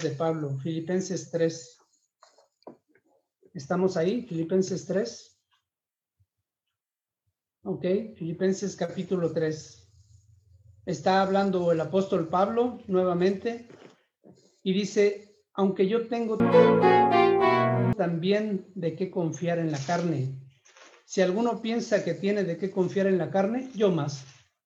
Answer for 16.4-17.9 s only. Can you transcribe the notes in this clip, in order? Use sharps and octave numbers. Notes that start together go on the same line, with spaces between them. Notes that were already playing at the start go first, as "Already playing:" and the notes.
Already playing: A#2 F3 A#3 C#4
A4 B4
F#4 G#4
F4 G4
B2 F#3 A#3 E4 F#4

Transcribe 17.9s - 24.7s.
también de qué confiar en la carne. Si alguno piensa que tiene de qué confiar en la carne, yo más.